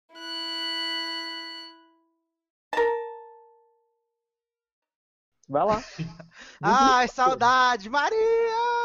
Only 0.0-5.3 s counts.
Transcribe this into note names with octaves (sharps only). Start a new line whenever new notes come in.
E4 F#6
A#4 A5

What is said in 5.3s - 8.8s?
Vai lá. Ai, saudade, Maria!